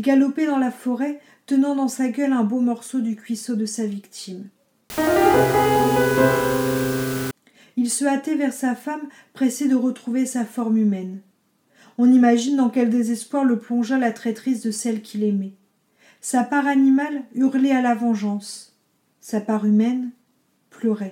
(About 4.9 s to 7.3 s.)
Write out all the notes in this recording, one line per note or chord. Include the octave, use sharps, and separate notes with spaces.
D#4
F4
G4
G#4
C3 B4
G#4
B3 G#4
B4
C3 C5